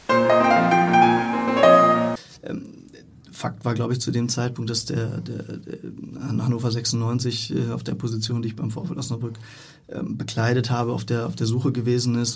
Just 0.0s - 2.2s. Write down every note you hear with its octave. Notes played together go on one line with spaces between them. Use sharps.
A#2 C5
A#2 D#5
C4 G5
F5
F3
F3 G5
A#2
G5
A#2 G#5
A#2
C4
C4
C#5
F3 D#5
A#2
A#2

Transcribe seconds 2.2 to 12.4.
Ähm, Fakt war, glaube ich, zu dem Zeitpunkt, dass der, der, der Hannover 96 äh, auf der Position, die ich beim VfL Osnabrück ähm, bekleidet habe, auf der, auf der Suche gewesen ist.